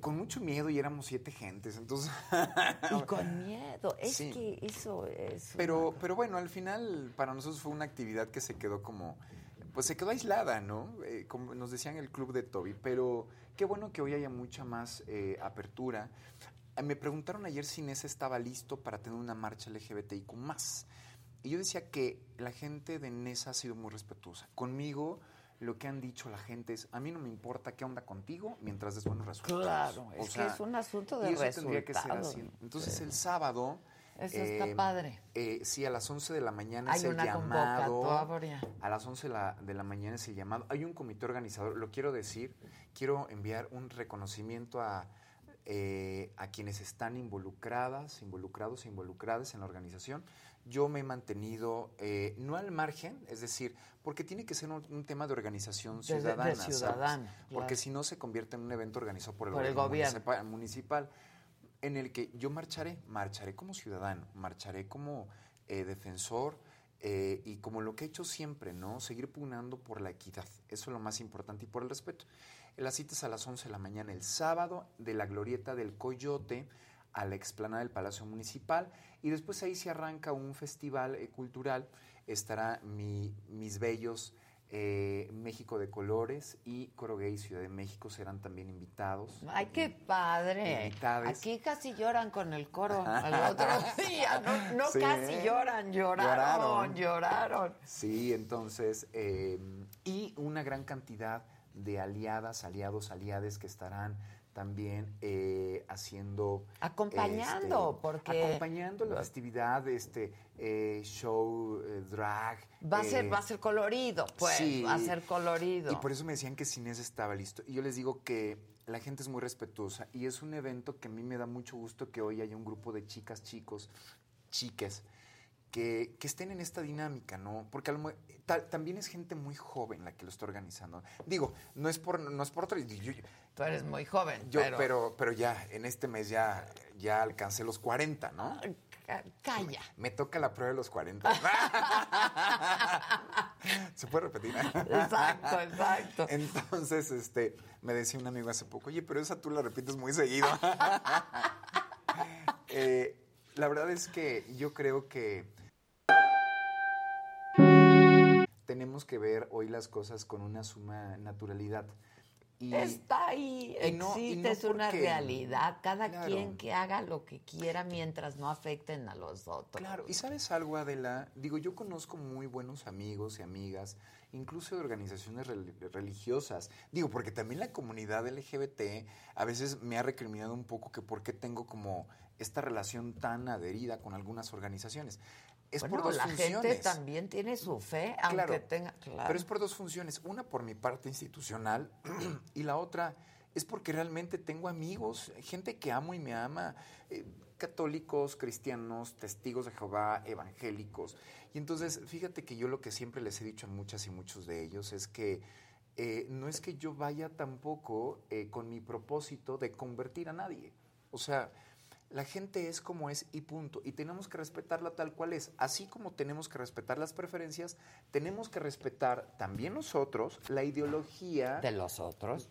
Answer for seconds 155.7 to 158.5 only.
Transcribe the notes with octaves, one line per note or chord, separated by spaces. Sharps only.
G5
D#3 G3 C#4 F#4